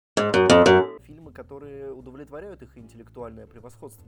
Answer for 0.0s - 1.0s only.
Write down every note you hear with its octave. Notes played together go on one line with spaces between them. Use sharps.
G#2
F#2
F2
F#2